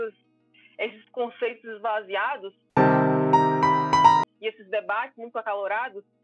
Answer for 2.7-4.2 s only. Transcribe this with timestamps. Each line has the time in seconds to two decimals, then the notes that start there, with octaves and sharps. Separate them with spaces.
2.77 C3 D#3 G3 C4 A5
3.33 A#5
3.63 B5
3.93 B5
4.04 A#5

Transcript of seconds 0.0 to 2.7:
esses conceitos esvaziados